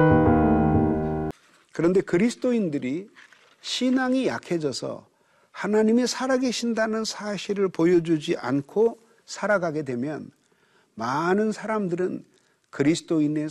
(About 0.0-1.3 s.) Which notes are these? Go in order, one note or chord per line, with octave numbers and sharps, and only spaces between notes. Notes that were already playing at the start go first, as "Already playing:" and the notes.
Already playing: D#3 B4
D#2
D#2
A3
D#3
D#2
D#3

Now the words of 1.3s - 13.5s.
그런데 그리스도인들이 신앙이 약해져서 하나님이 살아계신다는 사실을 보여주지 않고 살아가게 되면 많은 사람들은 그리스도인의